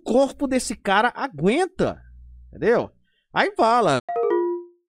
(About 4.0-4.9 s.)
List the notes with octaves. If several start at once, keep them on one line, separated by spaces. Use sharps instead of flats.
F5
A#4
G#4
F4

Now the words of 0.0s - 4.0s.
corpo desse cara aguenta, entendeu? Aí fala,